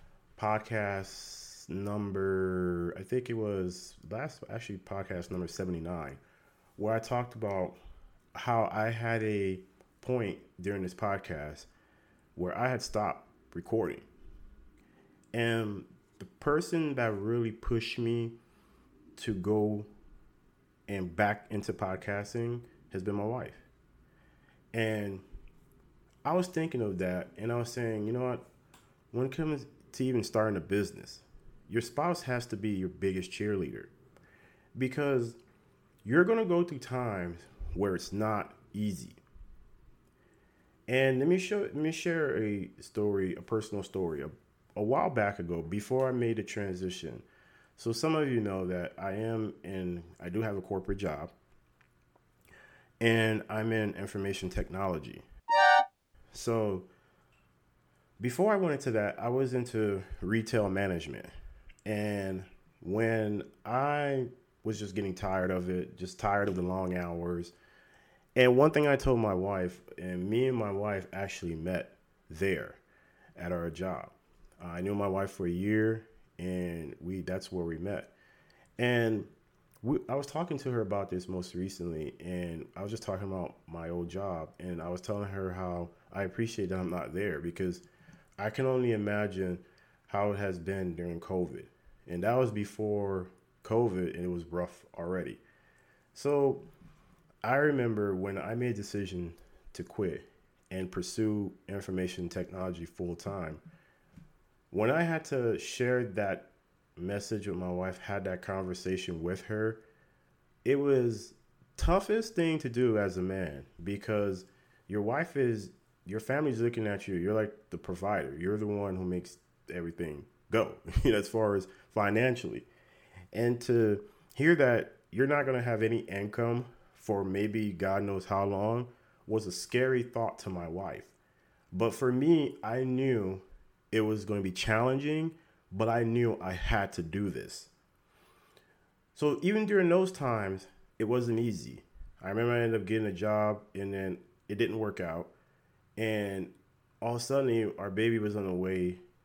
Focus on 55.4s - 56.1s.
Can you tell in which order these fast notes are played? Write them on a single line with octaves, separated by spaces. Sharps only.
A#5 D5 G5 F#5